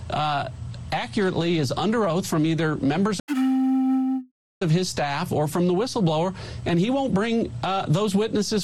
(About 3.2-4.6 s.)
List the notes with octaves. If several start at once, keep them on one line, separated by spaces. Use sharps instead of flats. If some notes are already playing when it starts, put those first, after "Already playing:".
D4
C4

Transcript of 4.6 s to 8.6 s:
of his staff or from the whistleblower, and he won't bring uh, those witnesses